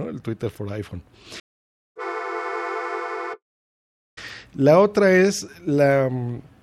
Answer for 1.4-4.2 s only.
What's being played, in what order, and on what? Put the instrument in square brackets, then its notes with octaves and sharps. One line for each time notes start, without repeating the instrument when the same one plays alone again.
[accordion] F4 G4 A4 B4